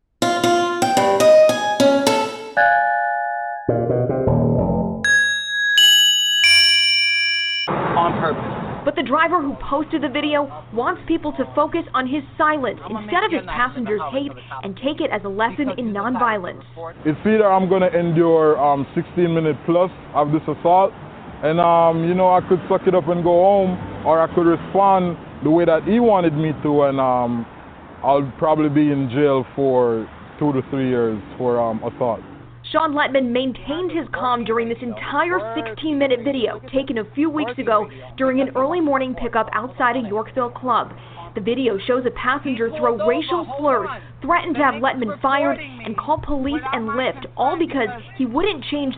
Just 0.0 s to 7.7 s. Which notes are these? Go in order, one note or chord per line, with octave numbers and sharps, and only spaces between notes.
F4
F4
G5
G2
D#5
G#5
C#4
A4
D5 F5 G#5 F#6 G#6 A6
A#2
B2
C3
D#1
F1
G#6
F#7
D7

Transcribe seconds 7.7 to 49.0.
on purpose. But the driver who posted the video wants people to focus on his silence instead of his passengers' hate and take it as a lesson in nonviolence. It's either I'm going to endure um, 16 minutes plus of this assault, and um, you know I could suck it up and go home, or I could respond the way that he wanted me to, and um, I'll probably be in jail for two to three years for um, assault. Sean Letman maintained his calm during this entire 16 minute video taken a few weeks ago during an early morning pickup outside a Yorkville club. The video shows a passenger throw racial slurs, threaten to have Letman fired, and call police and Lyft, all because he wouldn't change